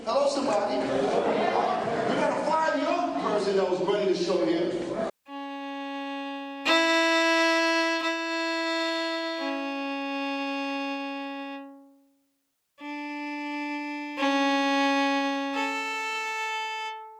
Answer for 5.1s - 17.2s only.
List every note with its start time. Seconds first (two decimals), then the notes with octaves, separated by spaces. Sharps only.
5.29 C#4
6.66 E4
8.02 E4
9.39 C#4
12.81 D4
14.18 C#4
15.55 A4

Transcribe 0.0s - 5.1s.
Hello, somebody. You got to fire the old person that was running the show here.